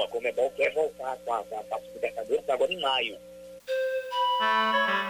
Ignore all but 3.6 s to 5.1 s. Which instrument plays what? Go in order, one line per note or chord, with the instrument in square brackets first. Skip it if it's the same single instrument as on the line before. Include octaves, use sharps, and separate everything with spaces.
[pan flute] C5
B5
[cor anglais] A3
C#5
G3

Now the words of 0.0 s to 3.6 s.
A Comebol quer voltar com a, com a Libertadores agora em maio.